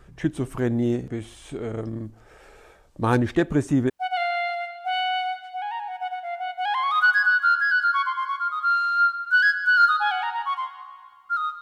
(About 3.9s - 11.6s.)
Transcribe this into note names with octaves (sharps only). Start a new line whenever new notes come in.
F#5
F#5
F5
F#5
F#5
G#5
A#5
G#5
F#5
F#5
F#5
F5
F#5
F#5
G#5
C6
C#6
D#6
F#6
G#6
F#6
F6
G#6
F#6
F6
C#6
C6
C6
C#6
F6
D#6
F6
F#6
G#6
F#6
F6
D#6
G#5
F#5
A#5
A#5
C#6
C6
F6
D#6